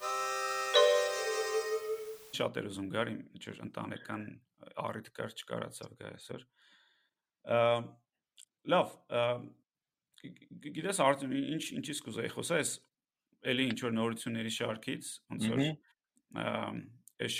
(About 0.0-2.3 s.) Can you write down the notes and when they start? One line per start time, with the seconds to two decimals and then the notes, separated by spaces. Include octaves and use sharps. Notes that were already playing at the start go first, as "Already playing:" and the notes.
0.02 G4 C5 D#5 E6
0.74 A4 B4 D5 C6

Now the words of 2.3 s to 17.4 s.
շատ էր ուզում գար, ջուր ընտանեկան առիթ կար չկարացավ գա այսօր։ Լավ, գիտես արդյոք ինչ ինչից կուզեի խոսալ, այս էլի ինչ որ նորությունների շարքից, ոնց որ այս